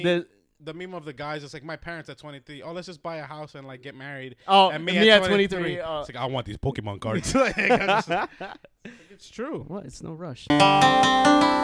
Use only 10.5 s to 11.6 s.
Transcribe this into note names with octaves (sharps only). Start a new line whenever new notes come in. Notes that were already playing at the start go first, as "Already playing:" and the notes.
Already playing: D3
G3
C4
C4
D4
E4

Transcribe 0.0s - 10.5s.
The- the meme of the guys. It's like my parents at 23. Oh, let's just buy a house and like get married. Oh, and me, me, at at 23. 23. uh, It's like I want these Pokemon cards. Like, just like, it's true. what? It's no rush.